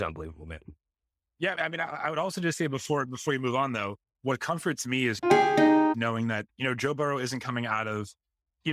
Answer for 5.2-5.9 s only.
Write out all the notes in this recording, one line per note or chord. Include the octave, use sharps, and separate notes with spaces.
F4
G4 G#4
D#4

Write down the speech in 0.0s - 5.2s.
unbelievable, man. Yeah, I mean, I, I would also just say before before you move on, though, what comforts me is